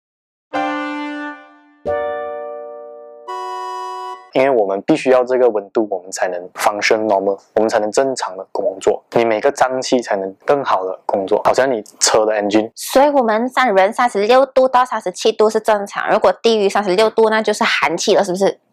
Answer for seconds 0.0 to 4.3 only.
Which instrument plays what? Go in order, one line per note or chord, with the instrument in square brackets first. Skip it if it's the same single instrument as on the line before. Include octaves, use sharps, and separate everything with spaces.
[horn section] D4 [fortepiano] C5 F5 G5
[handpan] A#4 D5 F#5
[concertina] F#4 B5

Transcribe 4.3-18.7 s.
因为我们必须要这个温度，我们才能 function normal，我们才能正常的工作，你每个脏器才能更好的工作。好像你车的 engine。所以我们三人三十六度到三十七度是正常，如果低于三十六度，那就是寒气了，是不是？